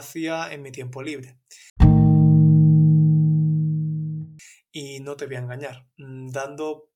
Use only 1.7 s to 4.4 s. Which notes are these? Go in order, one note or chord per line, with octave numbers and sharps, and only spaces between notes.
A2 D#3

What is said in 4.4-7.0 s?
Y no te voy a engañar, dando